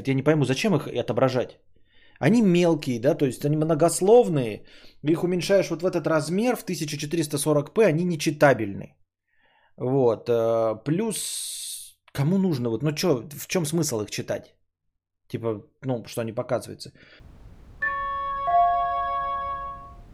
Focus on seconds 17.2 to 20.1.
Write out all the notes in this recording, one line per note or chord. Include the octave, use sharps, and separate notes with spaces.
C#5 A6
F5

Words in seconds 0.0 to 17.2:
Вот я не пойму, зачем их отображать? Они мелкие, да, то есть они многословные. Их уменьшаешь вот в этот размер в 1440p, они нечитабельны. Вот. Э, плюс, кому нужно, вот, ну что, в чем смысл их читать? Типа, ну, что они показываются.